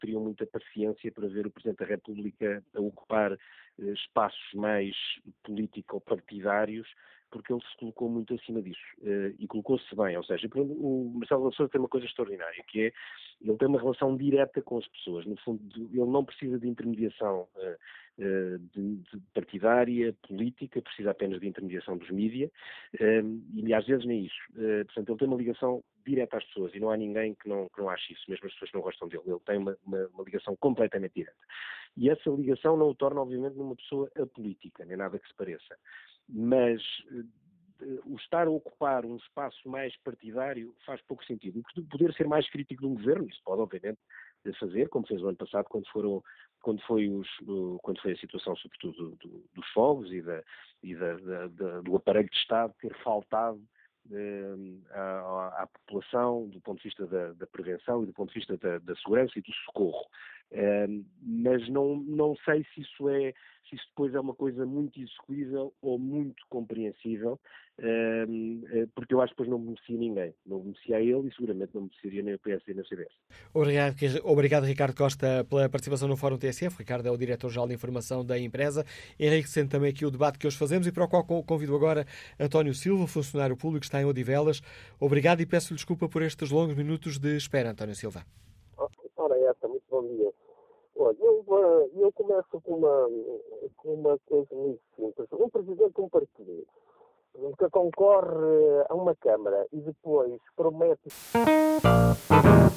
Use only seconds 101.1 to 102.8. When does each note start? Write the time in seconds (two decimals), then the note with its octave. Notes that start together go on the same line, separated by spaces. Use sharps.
101.35 A#3 A#4
101.47 D#4
101.84 A#1 D5 F5
102.30 G2 D#3 A4 B4 A5
102.44 E2 A#2 C#3 G3 G#3